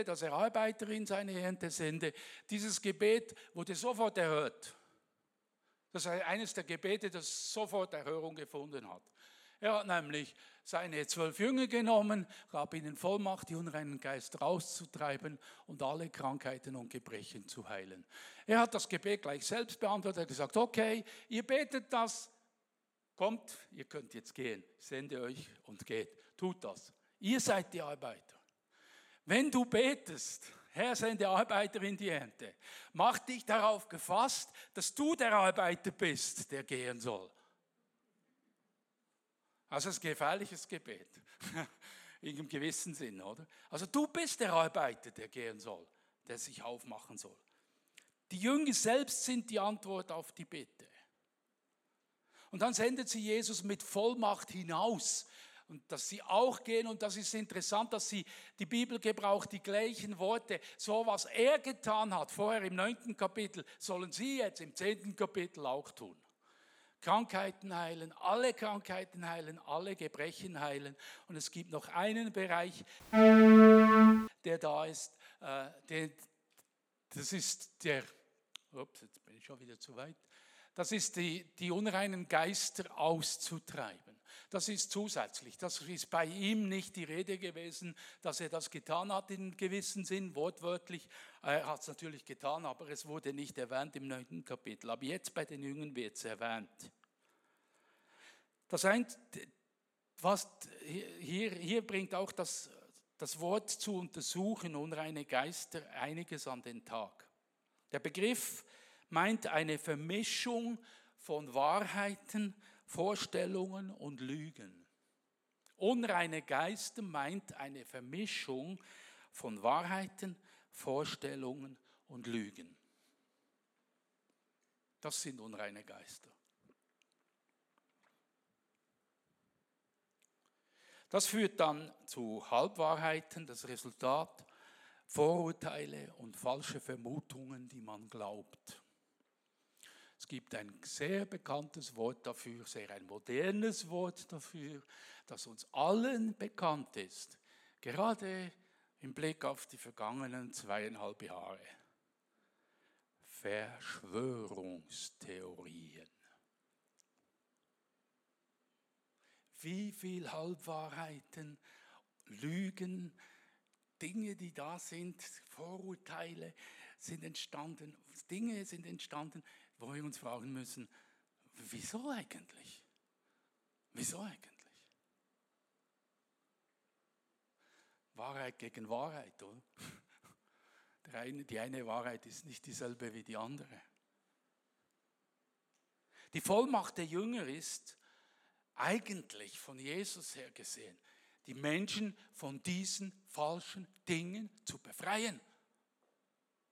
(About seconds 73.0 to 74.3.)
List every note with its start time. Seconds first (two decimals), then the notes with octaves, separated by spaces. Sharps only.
73.12 A3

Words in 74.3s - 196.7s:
der da ist, äh, der, das ist der, ups, jetzt bin ich schon wieder zu weit, das ist die, die unreinen Geister auszutreiben. Das ist zusätzlich. Das ist bei ihm nicht die Rede gewesen, dass er das getan hat in gewissem Sinn, wortwörtlich. Er hat es natürlich getan, aber es wurde nicht erwähnt im neunten Kapitel. Aber jetzt bei den Jüngern wird es erwähnt. Das heißt, was hier, hier bringt auch das, das Wort zu untersuchen, unreine Geister, einiges an den Tag. Der Begriff meint eine Vermischung von Wahrheiten, Vorstellungen und Lügen. Unreine Geister meint eine Vermischung von Wahrheiten, Vorstellungen und Lügen. Das sind unreine Geister. Das führt dann zu Halbwahrheiten, das Resultat Vorurteile und falsche Vermutungen, die man glaubt. Es gibt ein sehr bekanntes Wort dafür, sehr ein modernes Wort dafür, das uns allen bekannt ist, gerade im Blick auf die vergangenen zweieinhalb Jahre. Verschwörungstheorien. Wie viel Halbwahrheiten, Lügen, Dinge, die da sind, Vorurteile sind entstanden, Dinge sind entstanden, wo wir uns fragen müssen, wieso eigentlich? Wieso eigentlich? Wahrheit gegen Wahrheit, oder? Eine, die eine Wahrheit ist nicht dieselbe wie die andere. Die Vollmacht der Jünger ist eigentlich von Jesus her gesehen, die Menschen von diesen falschen Dingen zu befreien.